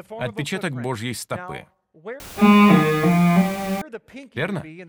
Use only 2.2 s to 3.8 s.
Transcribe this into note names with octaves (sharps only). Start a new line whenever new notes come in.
G#3
D#3
F3
G3